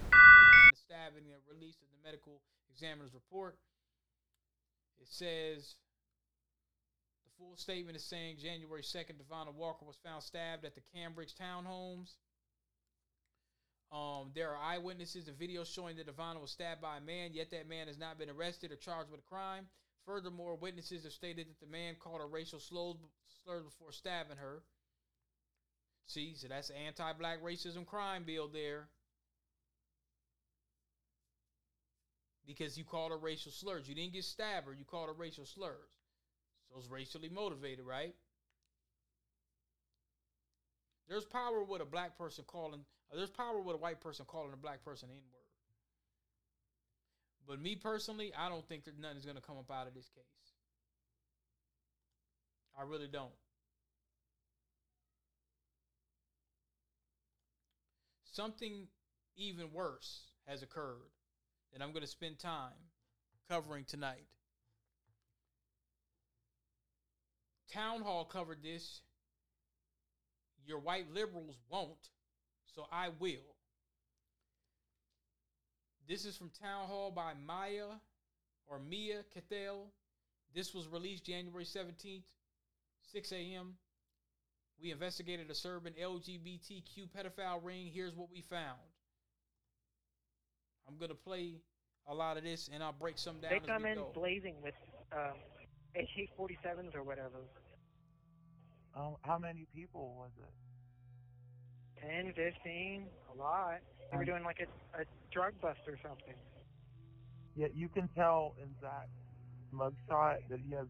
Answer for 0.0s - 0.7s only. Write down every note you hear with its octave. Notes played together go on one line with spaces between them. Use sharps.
D6 F#6 B6
C#7